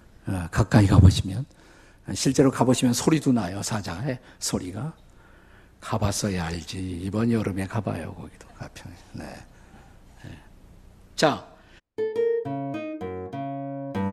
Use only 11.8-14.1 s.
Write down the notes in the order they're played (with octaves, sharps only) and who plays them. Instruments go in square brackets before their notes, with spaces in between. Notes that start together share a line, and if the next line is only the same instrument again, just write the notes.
[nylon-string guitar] A4
A#4
C#3
D#4
F#2
C#3
G2